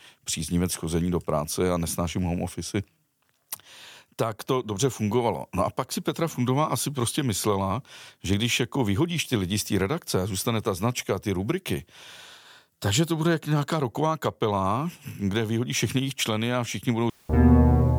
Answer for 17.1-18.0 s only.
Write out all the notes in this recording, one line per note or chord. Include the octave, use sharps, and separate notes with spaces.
D#2 B2